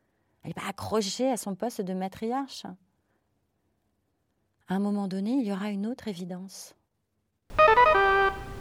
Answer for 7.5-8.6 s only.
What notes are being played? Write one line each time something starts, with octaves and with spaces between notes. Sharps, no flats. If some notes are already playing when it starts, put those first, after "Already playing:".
D#5
A4
B4
D#5
G4